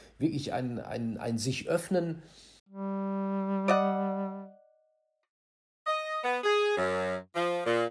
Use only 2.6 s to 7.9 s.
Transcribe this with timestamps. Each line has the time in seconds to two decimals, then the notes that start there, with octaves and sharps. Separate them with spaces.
2.69 G3
3.68 D5 D#5 F#5
5.87 D#5
6.24 B3
6.44 G#4
6.77 F#2
7.35 F3
7.66 A#2